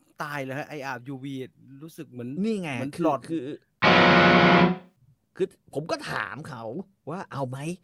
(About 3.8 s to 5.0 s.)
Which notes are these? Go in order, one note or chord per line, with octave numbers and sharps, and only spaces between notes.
F3 F#3 G#3 B3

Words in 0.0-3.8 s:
ตายเลยฮะไอ้อาบ UV รู้สึกเหมือนนี่ไงเหมือนคือหลอดคือ